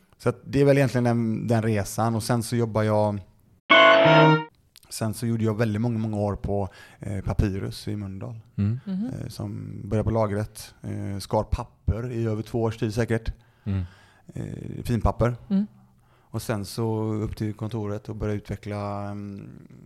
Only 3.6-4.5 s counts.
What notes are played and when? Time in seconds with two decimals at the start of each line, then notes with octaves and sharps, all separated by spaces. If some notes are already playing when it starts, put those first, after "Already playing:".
3.71 C#3 E4 C6 C#6 F#6
4.05 D#3 A#4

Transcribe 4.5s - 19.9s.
Sen så gjorde jag väldigt många, många år på eh, Papyrus i Mölndal. Mm. Mhm. Eh, som började på lagret, eh, skar papper i över två års tid säkert. Mm. Finpapper. Mm. Och sen så upp till kontoret och började utveckla mm,